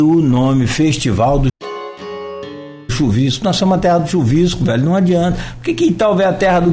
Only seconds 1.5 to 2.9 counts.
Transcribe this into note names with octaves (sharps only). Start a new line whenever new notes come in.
F4 G#4 C#5 D5 F5 F#5
E2 F#3 G#4 C#5
D3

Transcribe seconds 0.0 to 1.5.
o nome Festival do